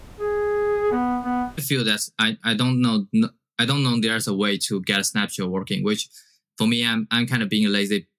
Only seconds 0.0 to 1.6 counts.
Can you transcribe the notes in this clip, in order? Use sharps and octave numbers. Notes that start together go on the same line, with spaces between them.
G#4
B3
B3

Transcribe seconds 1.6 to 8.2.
of feel that I, I don't know I don't know there's a way to get a snapshot working, which for me I'm I'm kind of being lazy